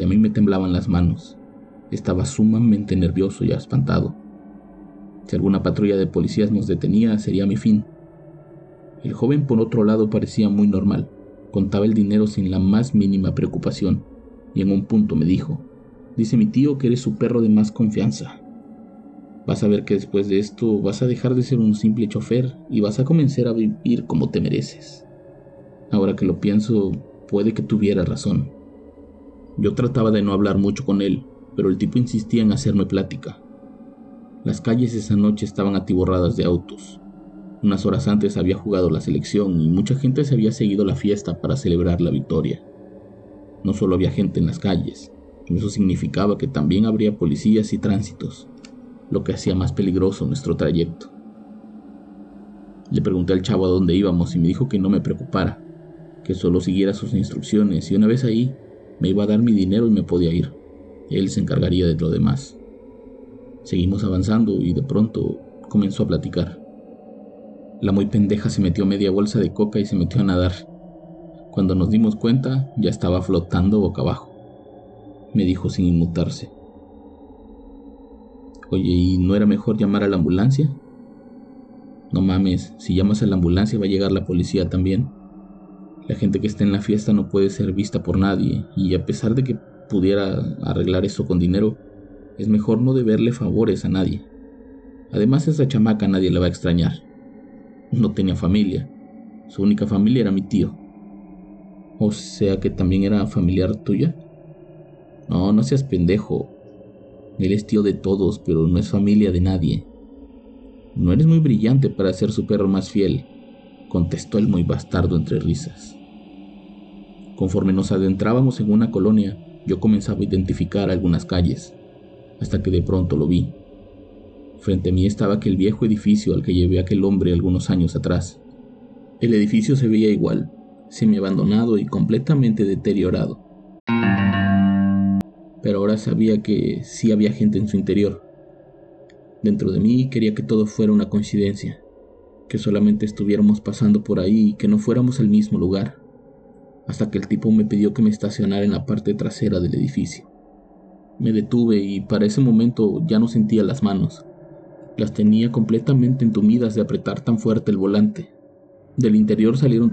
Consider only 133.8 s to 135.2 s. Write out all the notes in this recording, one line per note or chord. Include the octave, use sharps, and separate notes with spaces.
A#2
G2
G2
G2